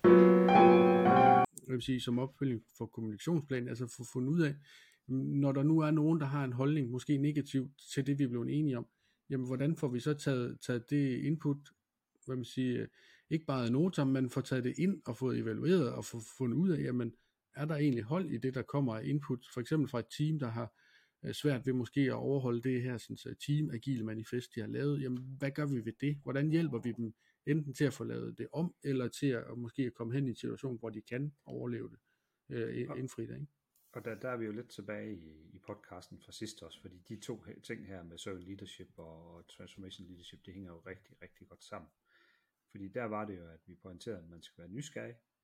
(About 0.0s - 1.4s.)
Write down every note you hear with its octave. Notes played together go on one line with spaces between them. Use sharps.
A#2 F#3 B3
G5
A#2 F#3 B3 G#5
B2 G3 C4 F#5
G5
F#5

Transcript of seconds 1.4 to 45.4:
jeg vil sige, som opfølging for kommunikationsplanen, altså få fundet ud af, når der nu er nogen, der har en holdning, måske negativ til det, vi er blevet enige om, jamen hvordan får vi så taget, taget det input, hvad man siger, ikke bare ad notam, men får taget det ind og fået evalueret og få fundet ud af, jamen er der egentlig hold i det, der kommer af input, for eksempel fra et team, der har øh, svært ved måske at overholde det her sådan, team agile manifest, de har lavet, jamen hvad gør vi ved det? Hvordan hjælper vi dem enten til at få lavet det om, eller til at måske at komme hen i en situation, hvor de kan overleve det, øh, indfri det, ikke? Og der, der er vi jo lidt tilbage i, i podcasten fra sidst også, fordi de to ting her med servant leadership og transformation leadership, det hænger jo rigtig, rigtig godt sammen. Fordi der var det jo, at vi pointerede, at man skal være nysgerrig,